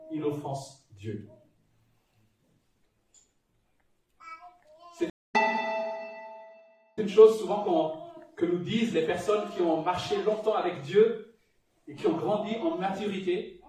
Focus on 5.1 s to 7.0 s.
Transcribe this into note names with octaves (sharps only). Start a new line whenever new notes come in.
E5 A5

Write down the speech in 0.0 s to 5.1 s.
il offense Dieu. C'est